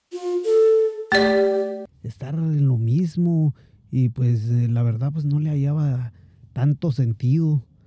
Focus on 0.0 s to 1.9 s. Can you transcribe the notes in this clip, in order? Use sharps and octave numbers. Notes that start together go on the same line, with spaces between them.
F4
A4
A3 G4 D5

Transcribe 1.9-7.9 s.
estar en lo mismo y pues eh, la verdad pues no le hallaba tanto sentido.